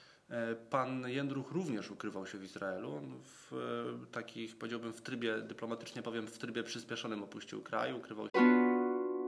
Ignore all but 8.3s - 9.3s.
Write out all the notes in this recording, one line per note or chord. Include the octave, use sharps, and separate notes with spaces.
B3 D4 F4 F#4 B4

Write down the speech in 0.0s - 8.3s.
E, Pan Jędruch również ukrywał się w Izraelu. On w e, takich, powiedziałbym, w trybie, dyplomatycznie powiem, w trybie przyspieszonym opuścił kraj, ukrywał